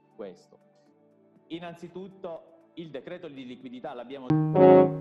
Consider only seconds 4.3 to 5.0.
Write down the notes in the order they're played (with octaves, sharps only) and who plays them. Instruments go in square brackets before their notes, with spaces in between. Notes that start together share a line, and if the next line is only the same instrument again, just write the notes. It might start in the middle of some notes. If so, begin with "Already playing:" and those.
Already playing: [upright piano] D#3
[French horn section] G#2 F#3 C#4 F#4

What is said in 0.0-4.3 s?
questo. Innanzitutto il decreto di liquidità, l'abbiamo